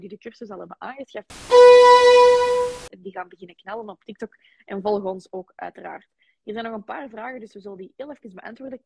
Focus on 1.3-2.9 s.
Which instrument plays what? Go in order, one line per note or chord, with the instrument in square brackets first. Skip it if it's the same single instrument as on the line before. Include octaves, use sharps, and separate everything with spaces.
[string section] B4